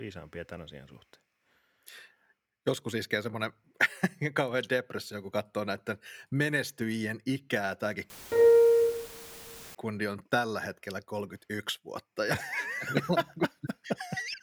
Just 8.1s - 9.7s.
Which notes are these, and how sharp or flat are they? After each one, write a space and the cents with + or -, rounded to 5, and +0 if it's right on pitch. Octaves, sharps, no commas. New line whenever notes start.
A#4 -5
A#4 -25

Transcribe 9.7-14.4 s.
kundi on tällä hetkellä 31 vuotta. Ja,